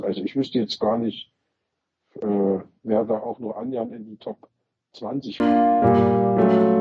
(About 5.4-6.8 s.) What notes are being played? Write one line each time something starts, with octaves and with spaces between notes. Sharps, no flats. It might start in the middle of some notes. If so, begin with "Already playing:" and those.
Already playing: A#3 D4 F4
A#2 G3 A#3
F#3 A3 C#4 F4